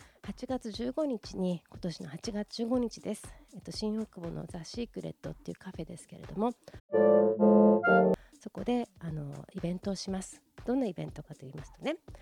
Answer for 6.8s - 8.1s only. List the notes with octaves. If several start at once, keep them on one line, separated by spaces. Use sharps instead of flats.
A2 F3 G#3 D5
A2 F3 G#3
D#2 D#3 F#3 A3 F5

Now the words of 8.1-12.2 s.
そこであのイベントをしますどんなイベントかと言いますとね